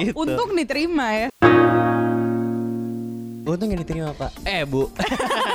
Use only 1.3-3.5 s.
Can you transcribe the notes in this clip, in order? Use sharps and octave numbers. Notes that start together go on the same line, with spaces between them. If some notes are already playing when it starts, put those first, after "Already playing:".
A#2 C#4 D#4 D#5